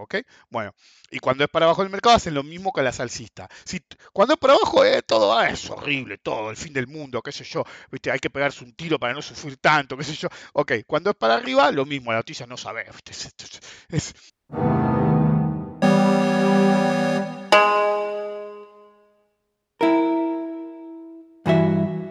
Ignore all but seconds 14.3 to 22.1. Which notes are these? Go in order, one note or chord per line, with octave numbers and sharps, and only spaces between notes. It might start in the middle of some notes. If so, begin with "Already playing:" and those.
E2 G2 C3 D#3 A3 B3
E3 G3 B3 C#5
G#3
E4 A#4
G2 E3 F#4 E5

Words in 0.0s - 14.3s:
¿ok? Bueno, y cuando es para abajo el mercado hacen lo mismo que la salsista. Si, cuando es para abajo eh, todo ah, es horrible, todo, el fin del mundo, qué sé yo, ¿viste? Hay que pegarse un tiro para no sufrir tanto, qué sé yo. Ok, cuando es para arriba, lo mismo, la noticia no sabe. Es,